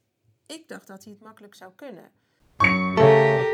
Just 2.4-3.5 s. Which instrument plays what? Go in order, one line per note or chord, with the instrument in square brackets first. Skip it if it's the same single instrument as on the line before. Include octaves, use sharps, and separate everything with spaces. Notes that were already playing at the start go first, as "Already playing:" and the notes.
[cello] F#2 [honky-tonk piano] C#6 C#7
[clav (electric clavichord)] C#3 A3 [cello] G4 A#4 [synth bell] A4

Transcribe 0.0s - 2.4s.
Ik dacht dat hij het makkelijk zou kunnen.